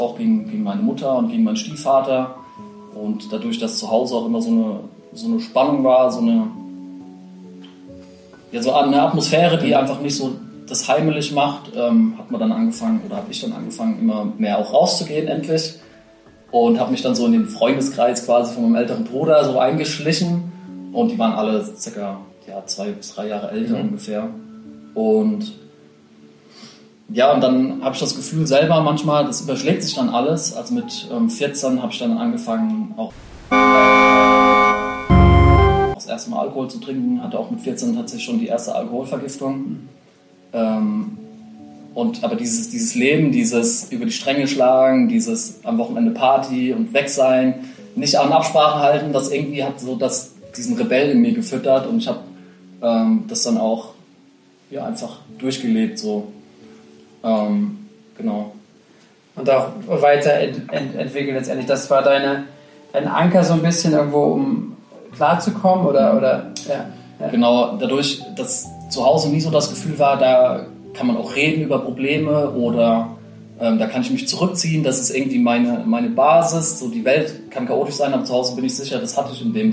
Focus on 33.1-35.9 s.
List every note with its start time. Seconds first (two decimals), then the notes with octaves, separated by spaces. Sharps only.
33.52 G#3 C4 F#5 D6
33.74 D#5 E5
35.10 C#2 F#2 C#3 F4 C6
35.58 G4